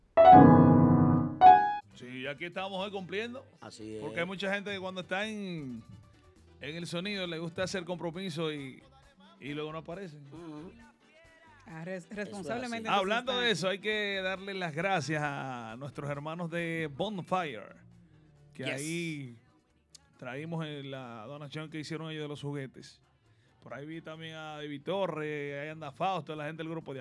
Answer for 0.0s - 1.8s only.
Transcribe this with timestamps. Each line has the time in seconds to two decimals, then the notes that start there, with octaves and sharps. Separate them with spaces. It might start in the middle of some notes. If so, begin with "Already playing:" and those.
0.17 E5
0.25 F#5
0.32 G#1 F#2 C#3 E3 B3 G#5
1.41 F#5
1.46 G#5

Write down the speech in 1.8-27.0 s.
Sí, y aquí estamos hoy cumpliendo. Así es. Porque hay mucha gente que cuando está en, en el sonido le gusta hacer compromiso y, y luego no aparecen. Ah, res- responsablemente. Hablando de eso, hay que darle las gracias a nuestros hermanos de Bonfire, que Yes. ahí traímos la donación que hicieron ellos de los juguetes. Por ahí vi también a David Torre, ahí anda Fausto, la gente del grupo de